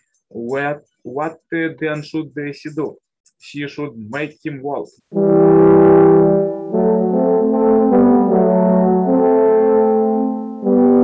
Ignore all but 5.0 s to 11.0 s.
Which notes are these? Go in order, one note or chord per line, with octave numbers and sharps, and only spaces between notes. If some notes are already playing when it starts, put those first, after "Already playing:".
E3 G3
F#3 A3
A3 C4
A3 C4
G3 B3
F#3 A3
A3 C4
G3 B3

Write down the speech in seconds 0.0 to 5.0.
What, what then should she do? She should make him walk.